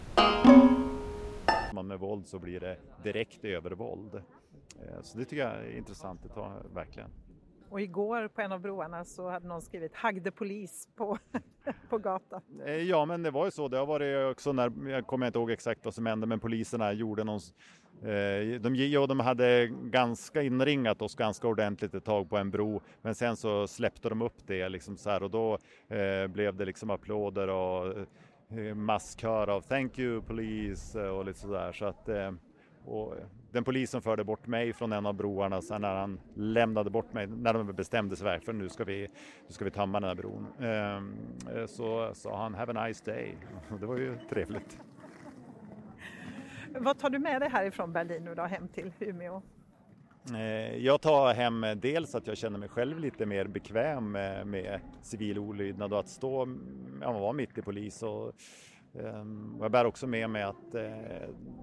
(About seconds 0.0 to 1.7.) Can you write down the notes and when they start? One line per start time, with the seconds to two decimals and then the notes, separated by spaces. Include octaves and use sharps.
0.18 G#3 A#3
0.45 B3 C4 C#5
1.48 A5